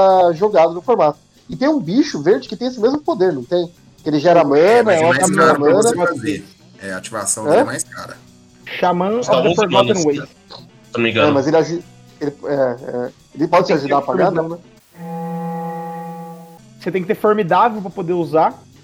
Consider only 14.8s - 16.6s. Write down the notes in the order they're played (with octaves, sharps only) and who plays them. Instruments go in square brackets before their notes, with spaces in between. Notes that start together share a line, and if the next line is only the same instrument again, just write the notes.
[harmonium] E3 [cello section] F3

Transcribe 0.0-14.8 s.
jogado no formato. E tem um bicho verde que tem esse mesmo poder, não tem? Que ele gera mana, é, é mais caro mana. Você fazer. É, a ativação é? é mais cara. Xamã of the Forgotten Way. Se não me engano. É, mas ele, ele, é, é, ele pode te ajudar a pagar, não, né?